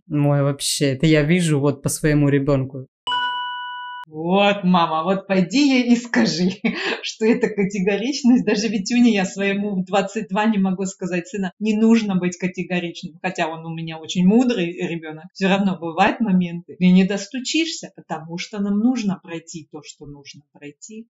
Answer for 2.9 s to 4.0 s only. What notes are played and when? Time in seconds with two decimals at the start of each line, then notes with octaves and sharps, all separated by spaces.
3.07 B5 F#6 F#7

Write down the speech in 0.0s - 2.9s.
Мой вообще, это я вижу вот по своему ребенку.